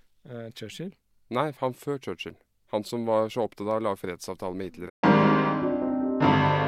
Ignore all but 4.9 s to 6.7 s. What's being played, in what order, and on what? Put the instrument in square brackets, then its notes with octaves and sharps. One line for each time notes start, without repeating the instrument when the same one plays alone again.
[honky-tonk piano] G#1 G#2 D#3 G3 [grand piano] D4
[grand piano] C4 D#4
D4 F4
C4 D#4
D#4 G4
[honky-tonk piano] G#1 G2 D3 [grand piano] D#4 G4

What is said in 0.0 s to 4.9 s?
Uh, Churchill? Nei, han før Churchill. Han som var så opptatt av å lage fredsavtale med Hitler.